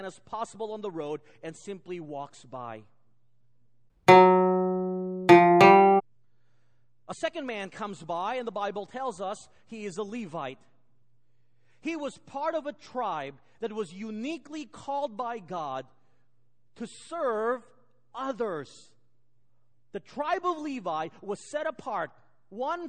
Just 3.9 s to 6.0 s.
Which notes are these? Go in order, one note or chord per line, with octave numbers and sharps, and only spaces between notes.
F#3
F3
G3